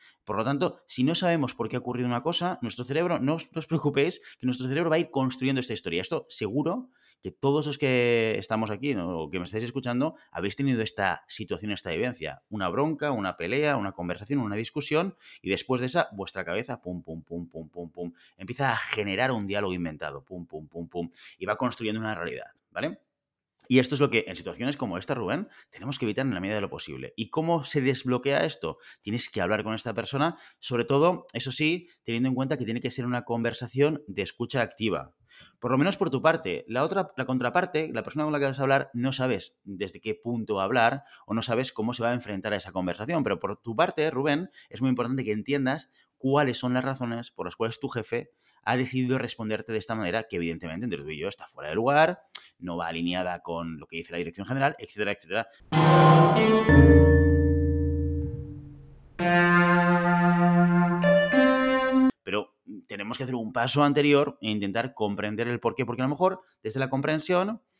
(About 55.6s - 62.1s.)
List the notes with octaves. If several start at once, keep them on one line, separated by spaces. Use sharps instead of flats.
D#3 F3
A3
E2 C#3 D4 A#4 A6
F3
D5
C4